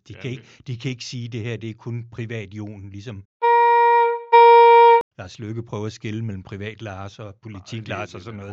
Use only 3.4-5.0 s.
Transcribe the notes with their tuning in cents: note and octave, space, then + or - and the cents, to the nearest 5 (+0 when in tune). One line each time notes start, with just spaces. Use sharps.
A#4 +20
A#4 +10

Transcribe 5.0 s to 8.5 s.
Lars Løkke prøver at skille mellem privat Lars og politik Nej, Lars og sådan noget.